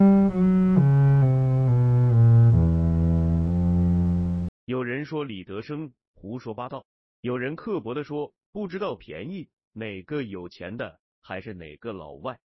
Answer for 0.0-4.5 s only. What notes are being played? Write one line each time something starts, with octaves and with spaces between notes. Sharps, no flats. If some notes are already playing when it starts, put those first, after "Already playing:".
Already playing: G3
F#3
C#3
C3
B2
A#2
E2
F2